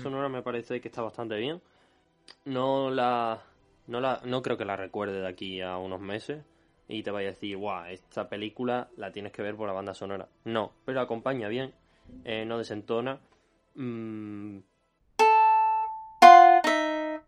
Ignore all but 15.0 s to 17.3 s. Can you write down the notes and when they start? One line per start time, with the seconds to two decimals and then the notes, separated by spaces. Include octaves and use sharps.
15.19 A4
16.22 F4 F#5 C6
16.64 D#4 E5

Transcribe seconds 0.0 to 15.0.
sonora me parece que está bastante bien. No la, no la, no creo que la recuerde de aquí a unos meses y te vaya a decir, guau, esta película la tienes que ver por la banda sonora. No, pero acompaña bien, eh, no desentona. Mm,